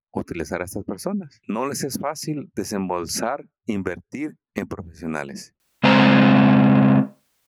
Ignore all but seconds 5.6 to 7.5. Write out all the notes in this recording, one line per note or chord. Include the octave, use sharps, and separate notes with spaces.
C#3 G#3 C4 C5 A#5